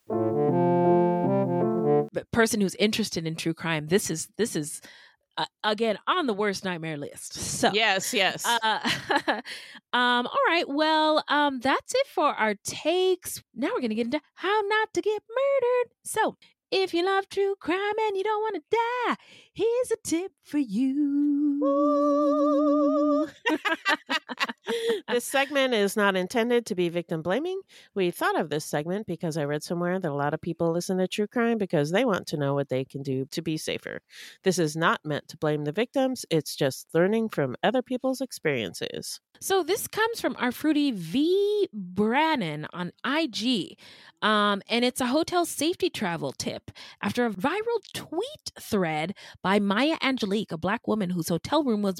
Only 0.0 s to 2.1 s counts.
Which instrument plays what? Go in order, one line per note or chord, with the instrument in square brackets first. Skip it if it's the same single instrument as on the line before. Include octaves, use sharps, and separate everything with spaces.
[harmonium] A2 [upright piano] A3 F4
[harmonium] D3
[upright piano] C3 [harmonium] F3
[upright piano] A3 F4
[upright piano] C3 [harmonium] G3
[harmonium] F3
[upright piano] A3 F4
[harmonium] F3
D3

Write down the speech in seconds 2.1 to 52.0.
person who's interested in true crime. This is this is. Uh, again on the worst nightmare list so yes yes uh, um all right well um that's it for our takes now we're gonna get into how not to get murdered so if you love true crime and you don't want to die here's a tip for you this segment is not intended to be victim blaming. We thought of this segment because I read somewhere that a lot of people listen to true crime because they want to know what they can do to be safer. This is not meant to blame the victims, it's just learning from other people's experiences. So this comes from our fruity V Brannon on IG. Um, and it's a hotel safety travel tip after a viral tweet thread by Maya Angelique, a black woman whose hotel room was